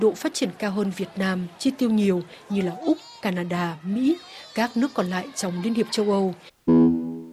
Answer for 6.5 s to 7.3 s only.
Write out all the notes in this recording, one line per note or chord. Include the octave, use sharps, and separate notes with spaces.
E2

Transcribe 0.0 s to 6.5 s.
độ phát triển cao hơn Việt Nam, chi tiêu nhiều như là Úc, Canada, Mỹ, các nước còn lại trong Liên hiệp châu Âu